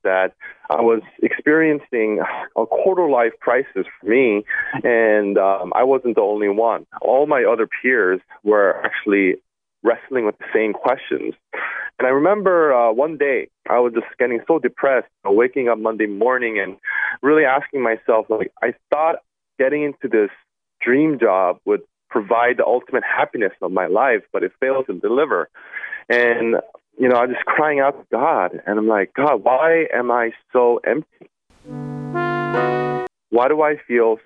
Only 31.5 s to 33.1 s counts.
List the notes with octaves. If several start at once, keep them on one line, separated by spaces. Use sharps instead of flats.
D3 B3
F4
F#4 B4 D#5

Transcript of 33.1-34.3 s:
Why do I feel